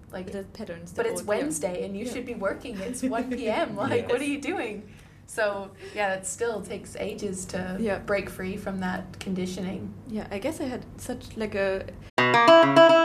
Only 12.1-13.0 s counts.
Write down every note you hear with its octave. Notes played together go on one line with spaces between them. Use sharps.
B2
A#3
E4
C#3
E4
E4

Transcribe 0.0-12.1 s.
like. the patterns. But it's. Wednesday and you Yeah. should be working. It's one p.m. Like, what are you doing? So yeah, it still takes ages to Yeah. break free from that conditioning. Yeah, I guess I had such like a